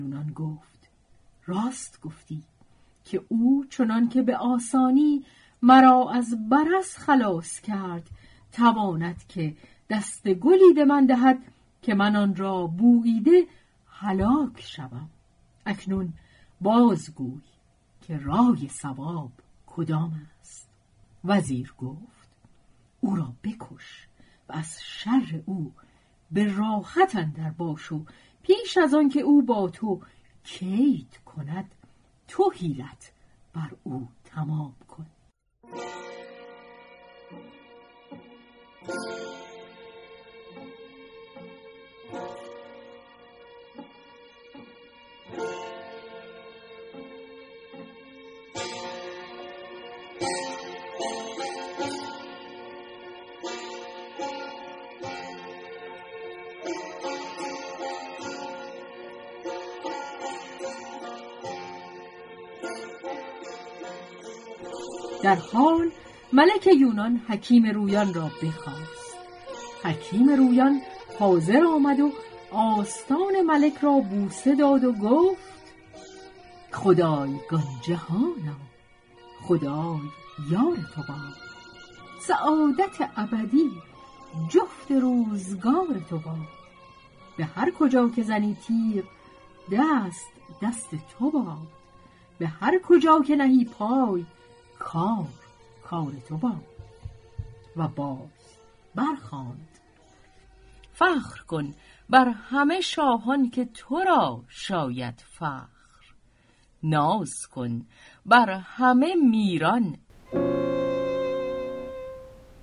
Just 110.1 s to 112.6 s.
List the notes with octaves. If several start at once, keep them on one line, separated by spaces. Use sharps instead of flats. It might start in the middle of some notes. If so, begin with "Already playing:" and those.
B2 F3 C#4 C5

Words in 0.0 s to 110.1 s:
یونان گفت راست گفتی که او چنان که به آسانی مرا از برس خلاص کرد تواند که دست گلی به من دهد که من آن را بوییده هلاک شوم. اکنون بازگوی که رای سواب کدام است. وزیر گفت او را بکش و از شر او به راحت اندر باش و پیش از آن که او با تو کید کند تو حیلت بر او تمام کن. در حال ملک یونان حکیم رویان را بخواست. حکیم رویان حاضر آمد و آستان ملک را بوسه داد و گفت خدایگان جهانا خدای یار تو باد سعادت ابدی جفت روزگار تو باد به هر کجا که زنی تیر دست دست تو باد. به هر کجا که نهی پای کار کار تو با. و باز برخاند. فخر کن بر همه شاهان که تو را شاید فخر. ناز کن بر همه میران